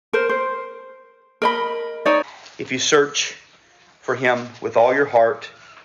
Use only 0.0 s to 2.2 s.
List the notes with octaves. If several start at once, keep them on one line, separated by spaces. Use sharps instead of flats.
A#4 C5
C5
A#4 D#5 B5
D#4 C#5 D5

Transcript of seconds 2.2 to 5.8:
if you search for him with all your heart